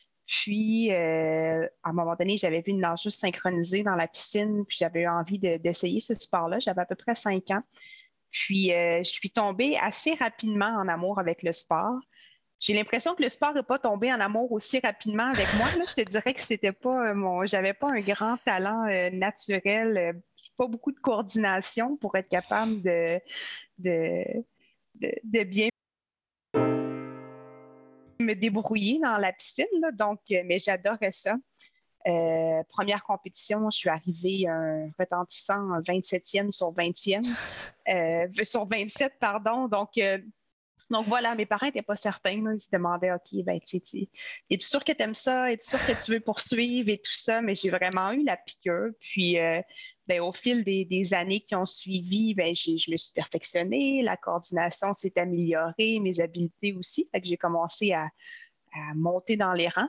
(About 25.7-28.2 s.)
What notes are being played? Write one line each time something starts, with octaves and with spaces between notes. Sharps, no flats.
C3 C4 D#4 A4